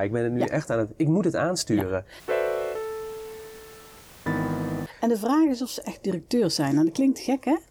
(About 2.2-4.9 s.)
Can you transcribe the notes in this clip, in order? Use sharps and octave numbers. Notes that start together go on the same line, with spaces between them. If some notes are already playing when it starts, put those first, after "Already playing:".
F#4 A4 B4 C5 D5 E5
A4
G#1 D#3 E3 B3 B5 A6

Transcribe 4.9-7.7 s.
En de vraag is of ze echt directeur zijn. Nou, dat klinkt gek, hè?